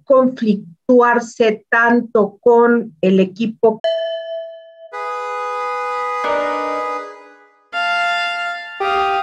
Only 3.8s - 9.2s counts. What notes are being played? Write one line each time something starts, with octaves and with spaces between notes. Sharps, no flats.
E5
G#4 B4
D4 D#4 A#4
F5 A5
G4 F5 D#6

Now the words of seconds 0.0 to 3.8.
conflictuarse tanto con el equipo